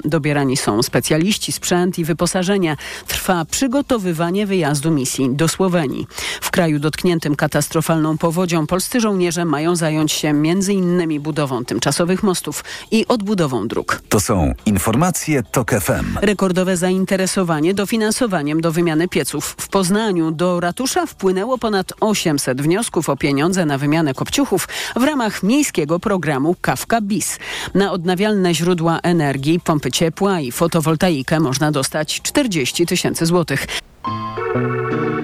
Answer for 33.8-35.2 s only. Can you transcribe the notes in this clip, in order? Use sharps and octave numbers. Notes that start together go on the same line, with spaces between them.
A2 C6
F#4 A4 A#4
B2
D3 D#3 A#3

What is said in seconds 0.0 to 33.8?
Dobierani są specjaliści, sprzęt i wyposażenie. Trwa przygotowywanie wyjazdu misji do Słowenii. W kraju dotkniętym katastrofalną powodzią polscy żołnierze mają zająć się m.in. budową tymczasowych mostów i odbudową dróg. To są informacje TOK FM. Rekordowe zainteresowanie dofinansowaniem do wymiany pieców. W Poznaniu do ratusza wpłynęło ponad 800 wniosków o pieniądze na wymianę kopciuchów w ramach miejskiego programu Kawka BIS. Na odnawialne źródła energii, ciepła i fotowoltaikę można dostać 40 tysięcy złotych.